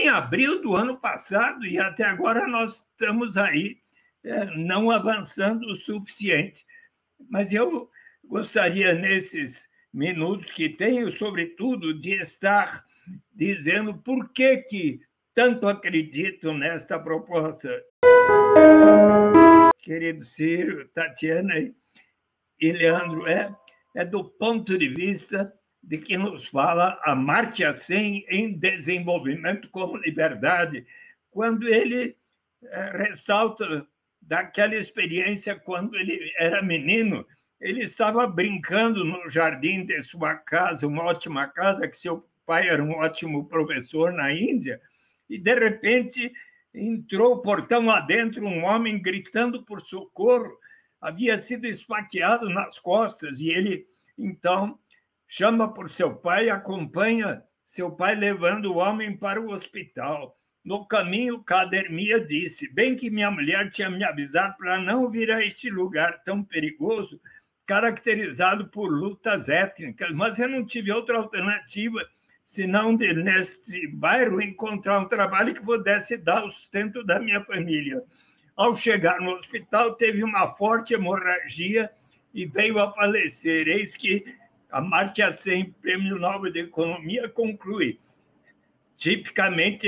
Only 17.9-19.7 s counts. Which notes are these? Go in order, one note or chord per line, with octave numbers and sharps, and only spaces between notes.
B4
G#4
D#4
G#3
G#4
E4